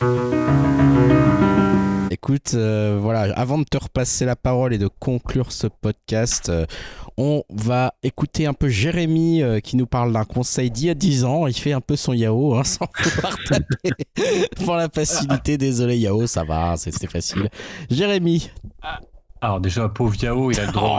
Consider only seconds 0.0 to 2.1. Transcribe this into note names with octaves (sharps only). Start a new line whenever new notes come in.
B2
B2
D#4
C#2
C#2
C#2
B2
D#4
G2
G3
G3
G3